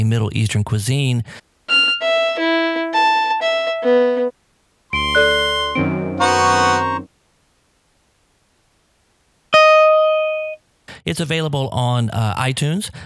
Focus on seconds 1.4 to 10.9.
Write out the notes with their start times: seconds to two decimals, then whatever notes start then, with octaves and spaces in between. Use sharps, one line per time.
1.70 F6
2.02 E5
2.39 E4
2.94 A5
3.42 E5
3.84 B3
4.93 D2 C6 D7
5.15 A4 D5 F#6
5.75 F#2 D#3 C4 D7
6.20 B3 F#4 C5 F#5 A#5 C#6
9.54 D#5